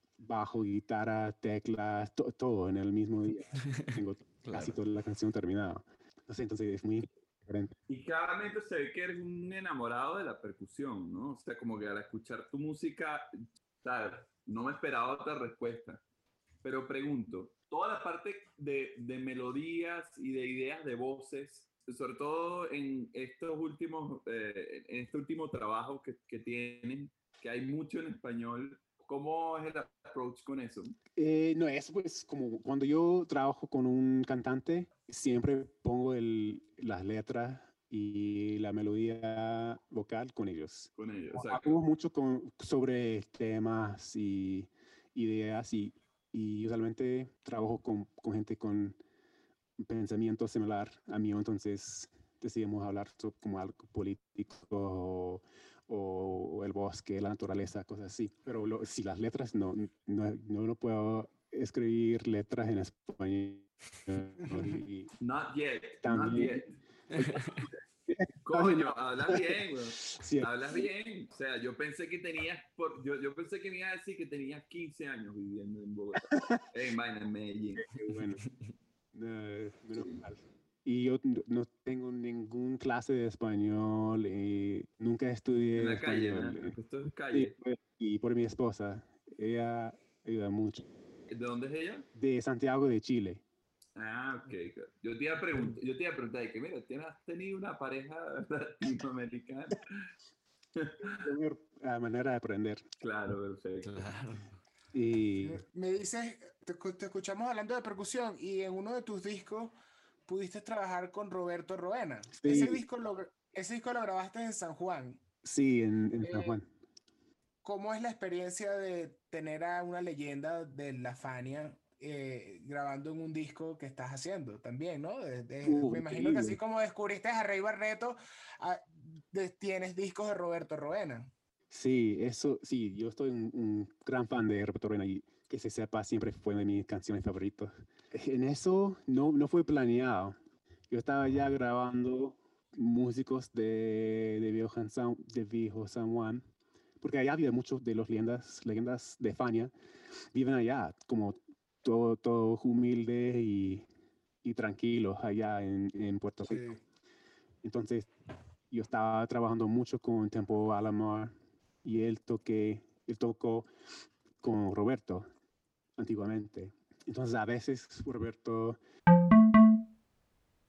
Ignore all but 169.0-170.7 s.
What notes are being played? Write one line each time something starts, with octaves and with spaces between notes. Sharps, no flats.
F3
A3
A3